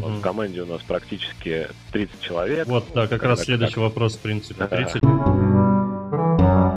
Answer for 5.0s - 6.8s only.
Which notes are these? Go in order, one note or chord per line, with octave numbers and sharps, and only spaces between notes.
A#2 C#3 E4
C#4
G2 B2
G3
D3
E3
F#2 F#3
G3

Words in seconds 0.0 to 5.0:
Вот в команде у нас практически 30 человек. Вот, да, как раз следующий так. вопрос, в принципе. 30 да.